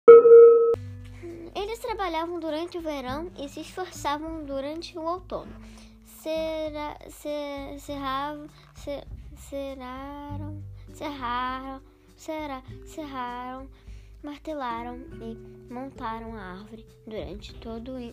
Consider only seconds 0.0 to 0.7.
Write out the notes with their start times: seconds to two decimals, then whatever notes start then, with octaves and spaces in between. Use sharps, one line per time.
0.08 A#4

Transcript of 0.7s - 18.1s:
Eles trabalhavam durante o verão e se esforçavam durante o outono. Será, ser, serravam, ser, serraram, serraram, serra, serraram, martelaram e montaram a árvore durante todo,